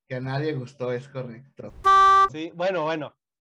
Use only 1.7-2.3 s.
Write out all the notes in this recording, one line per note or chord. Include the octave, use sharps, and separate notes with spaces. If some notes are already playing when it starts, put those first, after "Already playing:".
G4